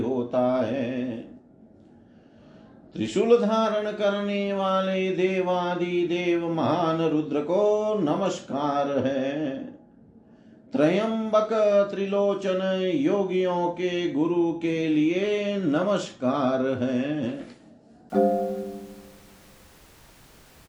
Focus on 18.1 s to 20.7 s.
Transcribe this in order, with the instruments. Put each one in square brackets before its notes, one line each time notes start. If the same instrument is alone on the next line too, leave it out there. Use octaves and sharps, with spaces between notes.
[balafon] G3 G#3 D4 G4 C5 F5